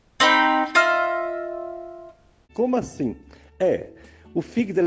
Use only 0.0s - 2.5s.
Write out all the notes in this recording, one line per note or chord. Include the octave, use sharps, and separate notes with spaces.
C4 D#4 G4 B5
F4 D#5 E5 F6